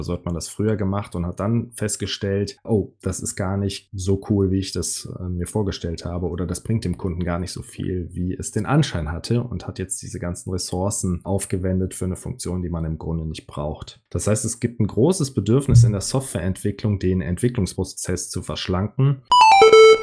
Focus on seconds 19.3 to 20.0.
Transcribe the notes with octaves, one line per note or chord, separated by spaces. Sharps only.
B5
A5
G5
A4
A4